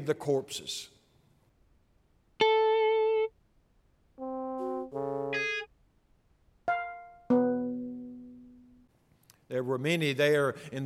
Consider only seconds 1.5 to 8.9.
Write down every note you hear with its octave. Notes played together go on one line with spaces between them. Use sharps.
A4
C4
F#4
C#3 A4
G#4
F5
B3